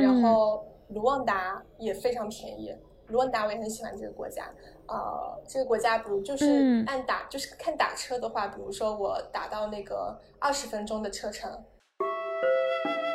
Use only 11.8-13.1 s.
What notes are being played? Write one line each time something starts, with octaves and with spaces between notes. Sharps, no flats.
G4 E5
C5
D4